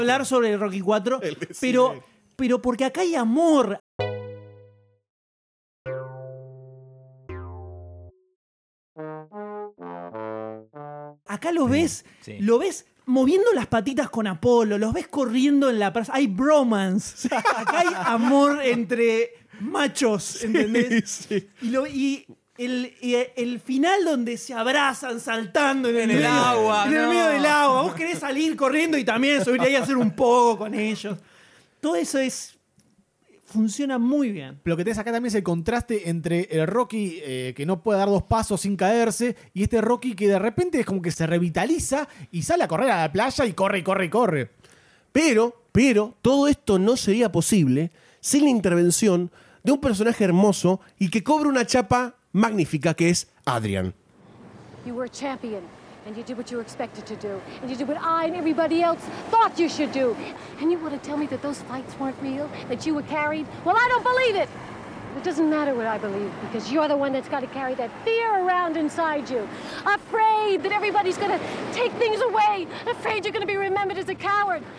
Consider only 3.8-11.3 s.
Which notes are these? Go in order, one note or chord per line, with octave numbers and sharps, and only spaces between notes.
G#2 B4
C3 F#4 G#4 C5
F2 F#4
D#3
G#3
F2
A2
D3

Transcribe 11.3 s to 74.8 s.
Acá lo ves. Sí. Lo ves moviendo las patitas con Apolo. Los ves corriendo en la plaza. Hay bromance. Acá hay amor entre machos. ¿Entendés? Sí. Y, lo- y el, final donde se abrazan saltando en el, En el medio- agua, En el no. medio del agua. Vos querés salir corriendo y también subir ahí a hacer un poco con ellos. Todo eso es. Funciona muy bien. Lo que tenés acá también es el contraste entre el Rocky eh, que no puede dar dos pasos sin caerse y este Rocky que de repente es como que se revitaliza y sale a correr a la playa y corre y corre y corre. Pero, pero, todo esto no sería posible sin la intervención de un personaje hermoso y que cobra una chapa magnífica que es Adrian. You were champion, and you did what you were expected to do, and you did what I and everybody else thought you should do. And you want to tell me that those fights weren't real, that you were carried? Well, I don't believe it. It doesn't matter what I believe, because you're the one that's got to carry that fear around inside you. Afraid that everybody's going to take things away. Afraid you're going to be remembered as a coward.